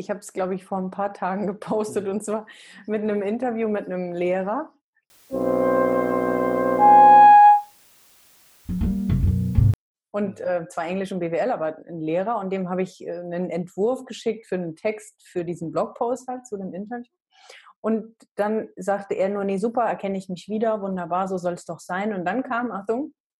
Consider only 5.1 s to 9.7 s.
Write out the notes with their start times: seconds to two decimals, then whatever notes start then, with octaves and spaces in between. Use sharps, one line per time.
5.33 B1 C4 C5
6.80 G#5
8.69 F3 C4
8.81 G3 A#3
9.09 F#1 C3
9.23 F#2 B2
9.55 G#2 C3